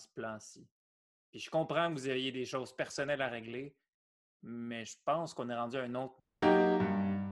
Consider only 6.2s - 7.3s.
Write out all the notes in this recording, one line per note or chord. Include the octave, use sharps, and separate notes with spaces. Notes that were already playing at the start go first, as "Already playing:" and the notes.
F#3 A#3 D#4 G4
G2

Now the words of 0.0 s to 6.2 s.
ce plan-ci. Puis je comprends que vous ayez des choses personnelles à régler, mais je pense qu'on est rendu à un autre